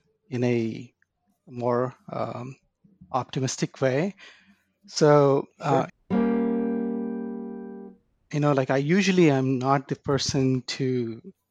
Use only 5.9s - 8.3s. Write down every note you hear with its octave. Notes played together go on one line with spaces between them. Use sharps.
G3 A#3 C#4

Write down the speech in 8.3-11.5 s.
you know, like I usually am not the person to